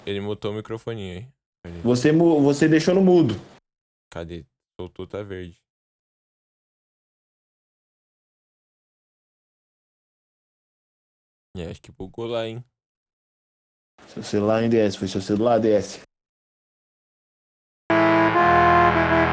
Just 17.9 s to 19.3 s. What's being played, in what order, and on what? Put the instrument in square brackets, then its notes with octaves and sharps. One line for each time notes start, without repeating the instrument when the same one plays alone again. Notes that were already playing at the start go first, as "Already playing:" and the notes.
Already playing: [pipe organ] A2 E3 G#3 [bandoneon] E4
[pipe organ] E2 B2 G#3 [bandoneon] F4
[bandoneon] E4
E4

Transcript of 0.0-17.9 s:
Ele mutou o microfoninho aí. Você, você deixou no mudo. Cadê? Soltou, tá verde. É, acho que bugou lá, hein? Seu celular em DS, foi seu celular DS.